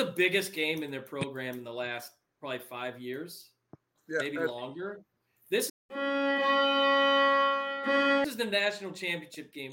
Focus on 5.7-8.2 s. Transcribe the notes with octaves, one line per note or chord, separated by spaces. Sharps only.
C#4
C#4
C#4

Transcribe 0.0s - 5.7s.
the biggest game in their program in the last probably five years, yeah, maybe longer. This